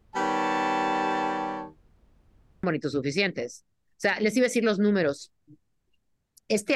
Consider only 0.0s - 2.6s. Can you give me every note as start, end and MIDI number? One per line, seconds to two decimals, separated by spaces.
0.15 1.65 51
0.15 1.65 55
0.15 1.65 59
0.15 1.65 67
0.15 1.65 73
0.15 1.65 81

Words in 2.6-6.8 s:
bonitos suficientes. O sea, les iba a decir los números. Este